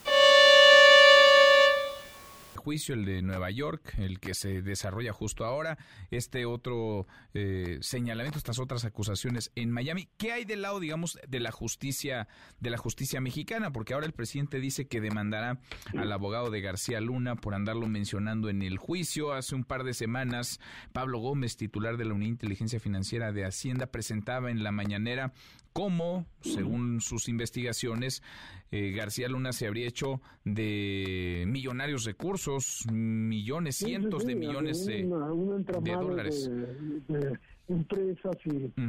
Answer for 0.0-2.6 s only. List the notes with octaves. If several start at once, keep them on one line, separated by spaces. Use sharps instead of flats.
C#5 D5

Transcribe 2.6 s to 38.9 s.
juicio, el de Nueva York, el que se desarrolla justo ahora, este otro eh, señalamiento, estas otras acusaciones en Miami. ¿Qué hay del lado, digamos, de la justicia, de la justicia mexicana? Porque ahora el presidente dice que demandará al abogado de García Luna por andarlo mencionando en el juicio. Hace un par de semanas, Pablo Gómez, titular de la Unidad de Inteligencia Financiera de Hacienda, presentaba en la mañanera cómo, según sus investigaciones, eh, García Luna se habría hecho de millonarios recursos, millones, cientos de millones de, dólares. De, empresas y